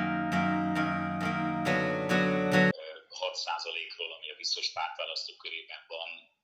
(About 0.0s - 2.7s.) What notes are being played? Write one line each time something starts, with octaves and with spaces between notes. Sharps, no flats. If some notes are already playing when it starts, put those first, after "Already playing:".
Already playing: F#2 D#3 A#3
F#2 D#3 A#3
F#2 D#3 A#3
F#2 D#3 A#3
D3 F#3 B3 D4 F#4
D3 F#3 B3 D4 F#4
D3 F#3 B3 F#4